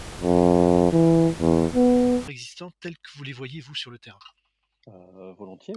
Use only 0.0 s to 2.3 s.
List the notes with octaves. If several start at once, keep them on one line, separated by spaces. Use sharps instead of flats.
F2
E3
E2
B3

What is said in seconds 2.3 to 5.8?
existants tels que vous les voyez vous sur le terrain? Volontiers,